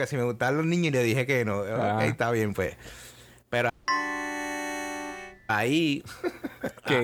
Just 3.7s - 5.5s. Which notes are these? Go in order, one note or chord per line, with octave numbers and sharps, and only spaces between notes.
G3 D4 F#4 C6 A6 B6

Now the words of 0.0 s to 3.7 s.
que si me gustaban los niños y le dije que no. Ok, está bien, pues. Pero